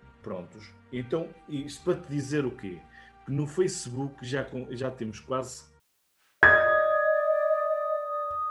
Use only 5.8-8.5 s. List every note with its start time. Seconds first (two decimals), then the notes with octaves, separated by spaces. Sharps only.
6.43 D5 D#5 D#6 G#6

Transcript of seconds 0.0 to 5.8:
Prontos. Então, isto para te dizer o quê? Que no Facebook já, já temos quase